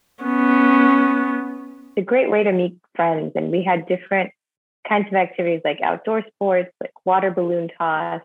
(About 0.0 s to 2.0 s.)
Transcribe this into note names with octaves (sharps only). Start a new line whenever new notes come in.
B3 C#4